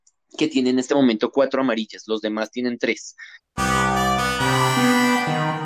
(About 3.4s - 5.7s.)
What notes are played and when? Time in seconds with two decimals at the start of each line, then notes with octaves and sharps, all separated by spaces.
3.58 C2 B3 G4
3.96 D5
4.18 B3
4.40 C3 D4 G5 B5
4.77 B3
5.27 D#3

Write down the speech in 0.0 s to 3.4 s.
que tiene en este momento cuatro amarillas, los demás tienen tres.